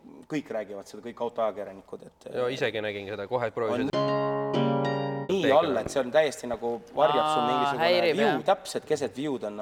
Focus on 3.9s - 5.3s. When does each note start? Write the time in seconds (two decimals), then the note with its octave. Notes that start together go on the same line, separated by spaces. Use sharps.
3.93 C#3 G#3 C#4 C6
4.08 A#5
4.54 C#3 G3 A#3
4.85 A#5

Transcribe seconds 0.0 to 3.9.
kõik räägivad seda, kõik autoajakirjanikud, et ja isegi nägin seda kohe on proovisin.